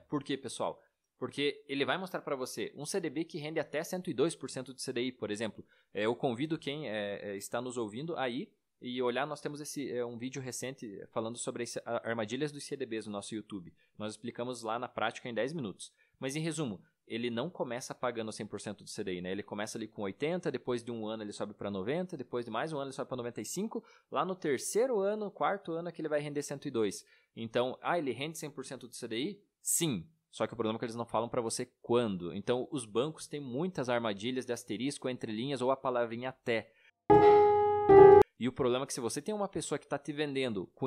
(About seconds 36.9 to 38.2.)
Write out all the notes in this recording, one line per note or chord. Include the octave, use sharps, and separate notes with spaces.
G#4
G4
G#4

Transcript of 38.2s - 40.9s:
E o problema é que se você tem uma pessoa que está te vendendo com